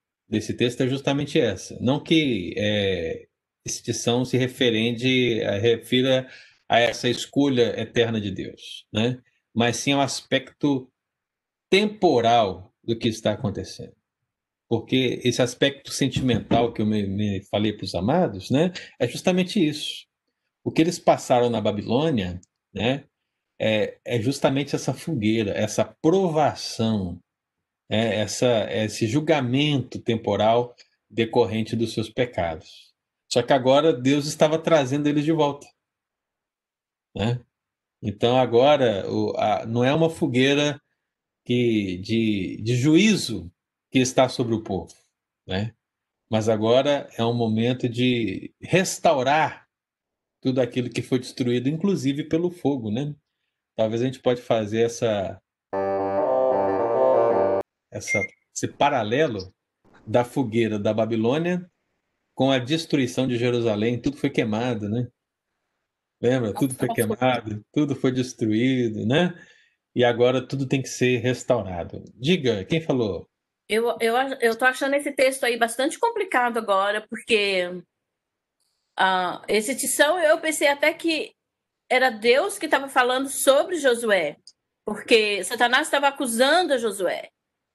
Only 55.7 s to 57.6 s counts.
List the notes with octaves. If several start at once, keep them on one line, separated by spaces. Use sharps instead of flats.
G2
G2
D#3
C3
G2
G2
A#2
C3
A#2
G2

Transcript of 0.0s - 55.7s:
desse texto é justamente essa. Não que é, extinção se referende, é, refira a essa escolha eterna de Deus, né? mas sim ao aspecto temporal do que está acontecendo. Porque esse aspecto sentimental que eu me, me falei para os amados, né, é justamente isso. O que eles passaram na Babilônia, né, é, é justamente essa fogueira, essa provação, é, essa, esse julgamento temporal decorrente dos seus pecados. Só que agora Deus estava trazendo eles de volta. Né? Então agora o, a, não é uma fogueira que, de, de juízo que está sobre o povo, né? mas agora é um momento de restaurar tudo aquilo que foi destruído, inclusive pelo fogo, né? Talvez a gente pode fazer essa,